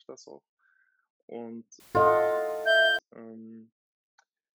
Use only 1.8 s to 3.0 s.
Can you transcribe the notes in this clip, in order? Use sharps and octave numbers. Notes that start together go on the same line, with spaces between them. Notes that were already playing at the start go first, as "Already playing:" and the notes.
F4 A4 D#5 F#5
E5 G6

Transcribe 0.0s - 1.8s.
ich das auch. Und